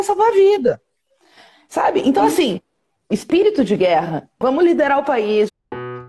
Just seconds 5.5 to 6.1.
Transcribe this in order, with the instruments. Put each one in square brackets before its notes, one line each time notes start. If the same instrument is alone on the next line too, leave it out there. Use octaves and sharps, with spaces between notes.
[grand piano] B2